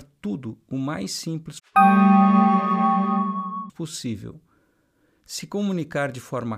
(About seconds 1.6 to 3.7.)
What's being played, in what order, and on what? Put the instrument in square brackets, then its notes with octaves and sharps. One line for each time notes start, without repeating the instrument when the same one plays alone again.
[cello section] F#3 G3 A3 [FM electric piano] G5 D#6 [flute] C#6